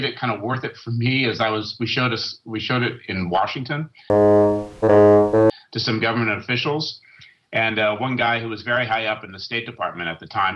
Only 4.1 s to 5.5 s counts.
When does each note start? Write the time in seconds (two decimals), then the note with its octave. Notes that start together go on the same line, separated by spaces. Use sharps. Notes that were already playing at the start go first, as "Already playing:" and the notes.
Already playing: G#2
4.83 A2
4.89 G#2
5.33 A2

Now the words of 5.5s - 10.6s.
to some government officials, and uh, one guy who was very high up in the State Department at the time.